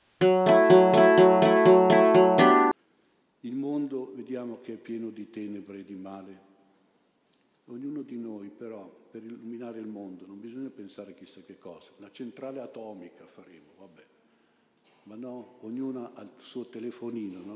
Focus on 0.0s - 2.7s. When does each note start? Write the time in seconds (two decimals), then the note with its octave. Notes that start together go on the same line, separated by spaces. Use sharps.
0.21 F#3
0.46 A3 E4
0.70 F#3
0.93 A3 E4
1.18 F#3
1.42 A3 E4
1.65 F#3
1.90 A3 E4
2.14 F#3
2.38 B3 D4 G4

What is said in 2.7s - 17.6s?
Il mondo vediamo che è pieno di tenebre e di male, Ognuno di noi però, per illuminare il mondo, non bisogna pensare chissà che cosa, una centrale atomica faremo, vabbè. Ma no, ognuno ha il suo telefonino, no?